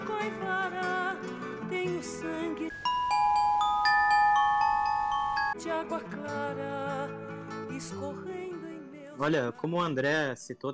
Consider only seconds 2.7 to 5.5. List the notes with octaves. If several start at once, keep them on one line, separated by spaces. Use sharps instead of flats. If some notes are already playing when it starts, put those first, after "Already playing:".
Already playing: G#6
B5
G#5
G#5
D#6
G#5 A6
G#5
C#6
A5
A5
C#6
A5 G#6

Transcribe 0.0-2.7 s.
Coivara, tenho sangue